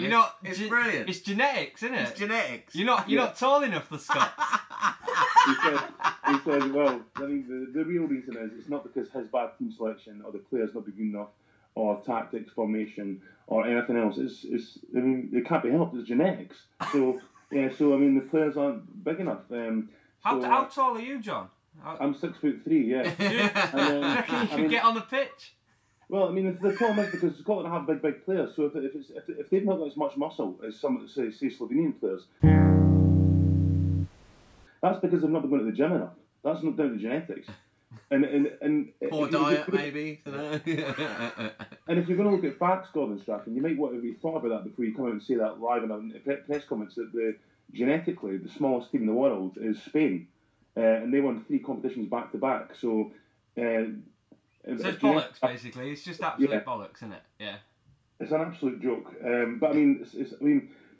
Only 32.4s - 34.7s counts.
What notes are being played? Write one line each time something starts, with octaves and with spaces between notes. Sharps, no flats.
F#2 D#3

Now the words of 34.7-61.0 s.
that's because they've not been going to the gym enough. That's not down to genetics. And and and Poor diet, maybe. And if you're going to look at facts, Gordon Strachan, you might want to be thought about that before you come out and say that live in a pre- press comments that the genetically the smallest team in the world is Spain, uh, and they won three competitions back to back. So, uh, So it's bollocks, basically. It's just absolute Yeah. bollocks, isn't it? Yeah. It's an absolute joke. Um, but I mean, it's, it's, I mean,